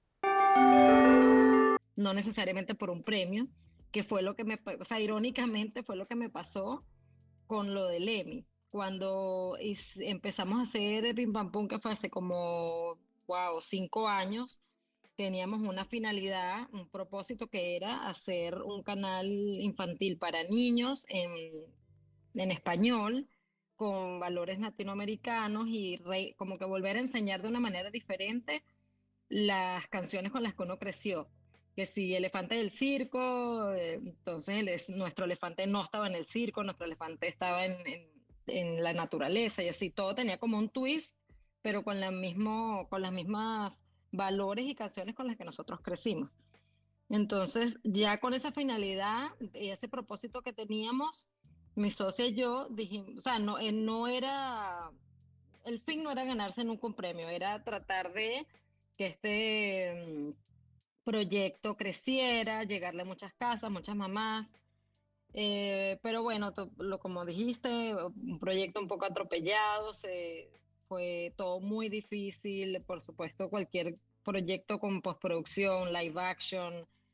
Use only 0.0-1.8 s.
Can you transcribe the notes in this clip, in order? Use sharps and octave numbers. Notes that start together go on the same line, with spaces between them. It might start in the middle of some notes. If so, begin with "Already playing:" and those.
G4 G5
G4 G5
C4 F#5
G4 D5
C4 A4
C4 B4
C4 A4
G4
G4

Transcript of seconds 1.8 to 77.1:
no necesariamente por un premio, que fue lo que me, o sea, irónicamente fue lo que me pasó con lo del Emmy. Cuando empezamos a hacer el Pim Pam Pum, que fue hace como wow, cinco años, teníamos una finalidad, un propósito que era hacer un canal infantil para niños en, en español con valores latinoamericanos y como que volver a enseñar de una manera diferente las canciones con las que uno creció. Que si Elefante del Circo, eh, entonces nuestro elefante no estaba en el circo, nuestro elefante estaba en, en, la naturaleza y así, todo tenía como un twist, pero con, la mismo, con las mismas valores y canciones con las que nosotros crecimos. Entonces, ya con esa finalidad y ese propósito que teníamos, mi socia y yo dijimos, o sea, no, eh, no era, el fin no era ganarse nunca un premio, era tratar de que este mm, proyecto creciera, llegarle a muchas casas, muchas mamás. Eh, pero bueno, lo, como dijiste, un proyecto un poco atropellado, se, fue todo muy difícil, por supuesto, cualquier proyecto con postproducción, live action,